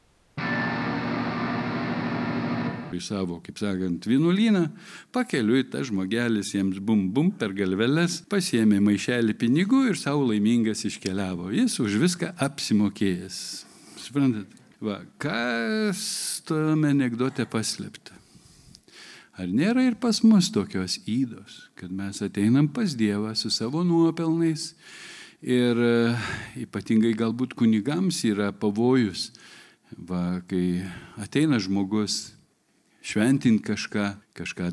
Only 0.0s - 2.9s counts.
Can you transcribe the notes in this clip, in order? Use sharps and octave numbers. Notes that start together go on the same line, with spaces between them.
E2 A#2